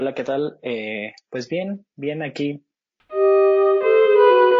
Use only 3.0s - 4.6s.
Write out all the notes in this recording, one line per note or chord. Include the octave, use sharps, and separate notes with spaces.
G4 D#5
A4 C5
G#4
B4
F#4